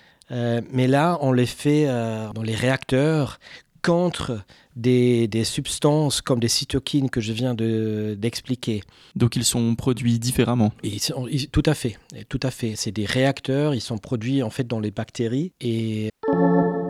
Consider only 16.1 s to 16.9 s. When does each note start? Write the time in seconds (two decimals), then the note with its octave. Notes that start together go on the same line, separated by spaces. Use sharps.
16.23 A4
16.28 C#4
16.33 F3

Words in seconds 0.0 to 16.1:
Euh, mais là, on les fait euh, dans les réacteurs contre des, des, substances comme des cytokines que je viens d'expliquer. Donc ils sont produits différemment et Tout à fait, tout à fait. C'est des réacteurs, ils sont produits en fait dans les bactéries et